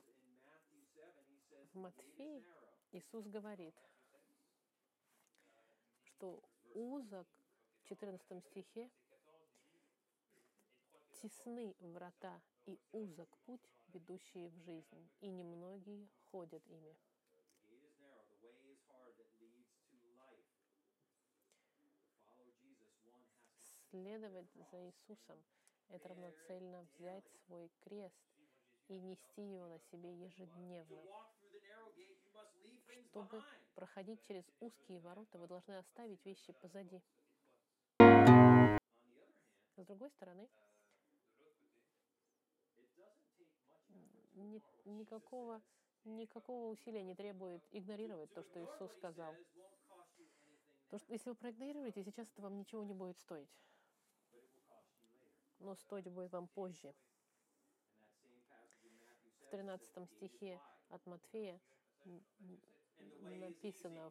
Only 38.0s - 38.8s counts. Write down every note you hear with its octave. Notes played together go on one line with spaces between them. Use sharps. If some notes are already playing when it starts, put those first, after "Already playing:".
Already playing: G#2 A#3 C#4 F4 A#4
B2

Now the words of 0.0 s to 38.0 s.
in Matthew 7, he says, В "The gate is Матфея narrow, Иисус говорит, что узок, в 14 стихе, тесны врата и узок путь, ведущий в жизнь, и немногие ходят ими. Следовать за Иисусом– это равноценно взять свой крест и нести его на себе ежедневно. Чтобы проходить через узкие ворота, вы должны оставить вещи позади.